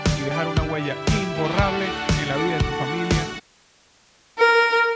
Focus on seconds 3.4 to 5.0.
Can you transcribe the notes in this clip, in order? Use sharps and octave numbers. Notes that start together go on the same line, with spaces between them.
A#4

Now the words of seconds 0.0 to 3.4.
y dejar una huella imborrable en la vida de tu familia,